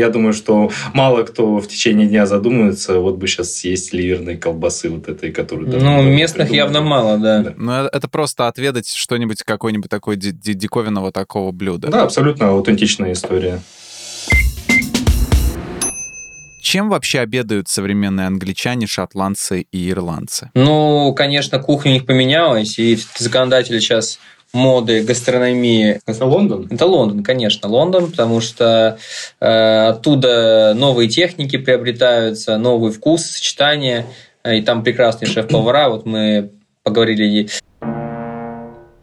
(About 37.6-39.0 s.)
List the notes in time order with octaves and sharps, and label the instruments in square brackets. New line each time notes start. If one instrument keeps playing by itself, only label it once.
[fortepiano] D2 [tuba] A#2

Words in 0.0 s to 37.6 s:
я думаю, что мало кто в течение дня задумывается, вот бы сейчас съесть ливерной колбасы вот этой, которую... Ну, местных явно мало, да. Ну, э- это просто отведать что-нибудь, какой-нибудь ди- диковинного такого блюда. Да, абсолютно аутентичная история. Чем вообще обедают современные англичане, шотландцы и ирландцы? Ну, конечно, кухня у них поменялась, и законодатели сейчас моды, гастрономии Это Лондон? Это Лондон, конечно, Лондон, потому что э, оттуда новые техники приобретаются, новый вкус, сочетания, и там прекрасные шеф-повара. Вот мы поговорили